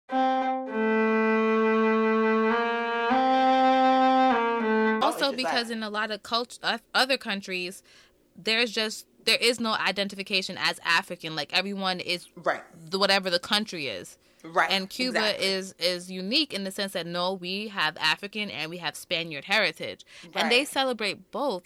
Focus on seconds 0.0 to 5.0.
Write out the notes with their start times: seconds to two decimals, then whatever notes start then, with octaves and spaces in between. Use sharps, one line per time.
0.11 C4
0.71 A3
2.51 A#3
3.10 C4
4.31 A#3
4.60 A3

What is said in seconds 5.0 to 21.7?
Also because like- in a lot of cult- uh, other countries, there's just there is no identification as African. Like everyone is right, the whatever the country is. right. And Cuba exactly. is is unique in the sense that no, we have African and we have Spaniard heritage, and they celebrate both.